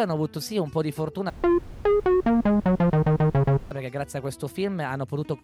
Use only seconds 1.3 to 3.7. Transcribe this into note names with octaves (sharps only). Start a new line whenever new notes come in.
F4
G#4
F#4
A#3
G#3
F#3
F3
D#3
D#3
D#3
C#3
C#3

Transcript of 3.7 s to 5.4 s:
perché grazie a questo film hanno potuto